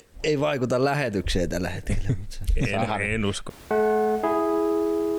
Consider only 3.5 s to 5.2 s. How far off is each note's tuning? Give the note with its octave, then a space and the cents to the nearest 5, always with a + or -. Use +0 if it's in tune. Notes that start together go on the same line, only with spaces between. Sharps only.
A3 -35 F#5 +0
E4 +0 G#4 +0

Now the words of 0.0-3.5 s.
ei vaikuta lähetykseen tällä hetkellä. Mutta en, en usko.